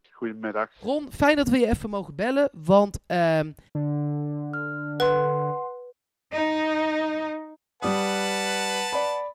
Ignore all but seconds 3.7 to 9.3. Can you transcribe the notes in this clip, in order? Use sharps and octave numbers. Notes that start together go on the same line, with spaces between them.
D3
F6
B4 F#5 C6
D#4
G3 B4 F#5 A5 D#6
D5 B5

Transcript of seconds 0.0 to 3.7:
Goedemiddag. Ron, fijn dat we je even mogen bellen, want ehm,